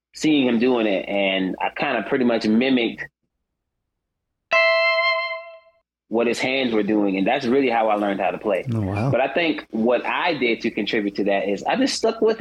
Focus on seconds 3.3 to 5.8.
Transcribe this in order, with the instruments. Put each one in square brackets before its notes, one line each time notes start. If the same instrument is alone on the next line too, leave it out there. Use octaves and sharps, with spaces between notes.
[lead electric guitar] E5 [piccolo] C6